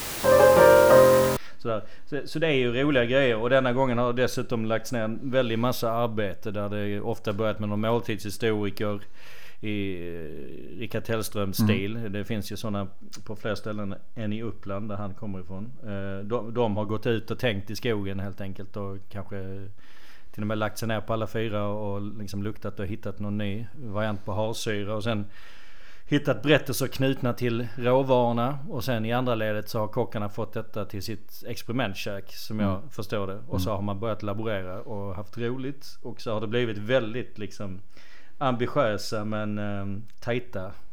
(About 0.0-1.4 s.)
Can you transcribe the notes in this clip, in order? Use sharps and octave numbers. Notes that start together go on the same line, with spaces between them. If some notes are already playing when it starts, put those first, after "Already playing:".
F1 C5
D5
G#4 C5
F3 A#4 D5
F1 C5 D#5